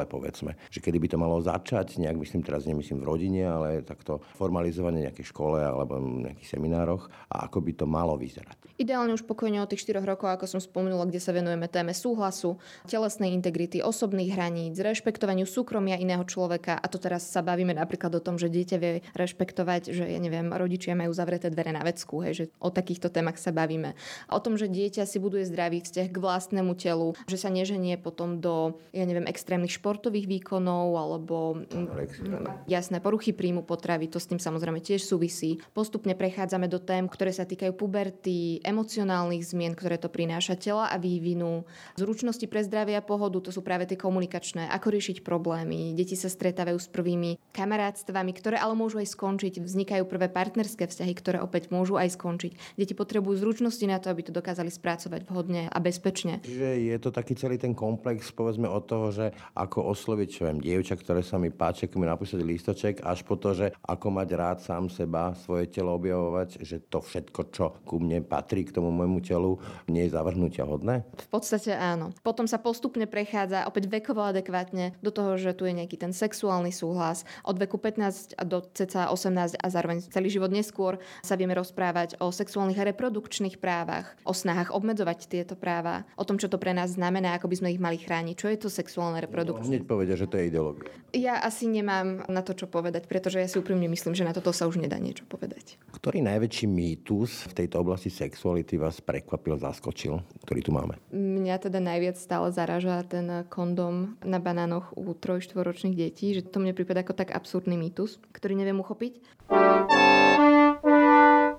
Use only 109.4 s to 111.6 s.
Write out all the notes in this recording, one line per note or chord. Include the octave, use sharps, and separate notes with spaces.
G3 A3 D4 F#4 G4
G2 D3 G3 C4 C#5 A5
D4
D4 B4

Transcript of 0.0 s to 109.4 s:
povedzme. Že kedy by to malo začať, nejak myslím, teraz nemyslím v rodine, ale takto formalizovanie nejakej škole alebo nejakých seminároch a ako by to malo vyzerať. Ideálne už pokojne od tých 4 rokov, ako som spomenula, kde sa venujeme téme súhlasu, telesnej integrity, osobných hraníc, rešpektovaniu súkromia súkromia iného človeka. A to teraz sa bavíme napríklad o tom, že dieťa vie rešpektovať, že ja neviem, rodičia majú zavreté dvere na vecku, hej, že o takýchto témach sa bavíme. A o tom, že dieťa si buduje zdravý vzťah k vlastnému telu, že sa neženie potom do, ja neviem, extrémnych športových výkonov alebo mm, jasné poruchy príjmu potravy, to s tým samozrejme tiež súvisí. Postupne prechádzame do tém, ktoré sa týkajú puberty, emocionálnych zmien, ktoré to prináša tela a vývinu, zručnosti pre zdravie a pohodu, to sú práve tie komunikačné, ako riešiť problémy, deti sa stretávajú s prvými kamarátstvami, ktoré ale môžu aj skončiť. Vznikajú prvé partnerské vzťahy, ktoré opäť môžu aj skončiť. Deti potrebujú zručnosti na to, aby to dokázali spracovať vhodne a bezpečne. Čiže je to taký celý ten komplex, povedzme od toho, že ako osloviť, čo viem, dievča, ktoré sa mi páči, ako mi napísať lístoček, až po to, že ako mať rád sám seba, svoje telo objavovať, že to všetko, čo ku mne patrí, k tomu môjmu telu, nie je zavrhnutia hodné? V podstate áno. Potom sa postupne prechádza opäť vekovo adekvátne do toho, že tu je nejaký ten sexuálny súhlas. Od veku 15 do cca 18 a zároveň celý život neskôr sa vieme rozprávať o sexuálnych a reprodukčných právach, o snahách obmedzovať tieto práva, o tom, čo to pre nás znamená, ako by sme ich mali chrániť, čo je to sexuálne reprodukčné. Hneď povedia, že to je ideológia. Ja asi nemám na to, čo povedať, pretože ja si úprimne myslím, že na toto sa už nedá niečo povedať. Ktorý najväčší mýtus v tejto oblasti sexuality vás prekvapil, zaskočil, ktorý tu máme? Mňa teda najviac stále zaraža ten kondom na banánoch u 3 ročných detí, že to mne prípada ako tak absurdný mýtus, ktorý neviem uchopiť.